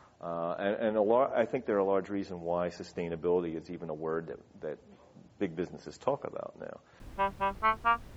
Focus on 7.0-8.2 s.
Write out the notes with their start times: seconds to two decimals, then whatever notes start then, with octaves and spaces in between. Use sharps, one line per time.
7.19 G3
7.41 G3
7.63 A3
7.86 A#3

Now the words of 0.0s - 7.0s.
Uh, and, and a lar- I think they're a large reason why sustainability is even a word that, that big businesses talk about now.